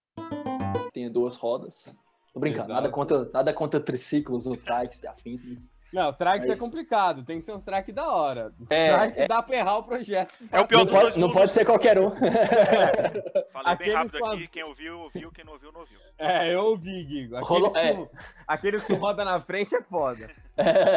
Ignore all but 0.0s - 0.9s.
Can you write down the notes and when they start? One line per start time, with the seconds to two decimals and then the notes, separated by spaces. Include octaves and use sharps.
0.17 E4
0.31 D4
0.46 C4
0.60 G2
0.75 B4